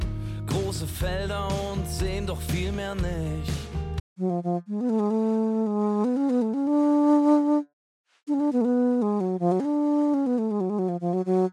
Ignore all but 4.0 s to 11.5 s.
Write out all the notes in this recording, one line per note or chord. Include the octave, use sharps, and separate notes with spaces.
F#3
F3
F3
G#3
B3
A3
G#3
A3
G#3
B3
C#4
B3
A3
C#4
D4
D4
C#4
D4
B3
A3
B3
G#3
F#3
F3
F#3
C#4
D4
C#4
B3
A3
G#3
F#3
G#3
F#3
F3
F3
F#3
F#3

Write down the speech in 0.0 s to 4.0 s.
Große Felder und sehen doch viel mehr nicht.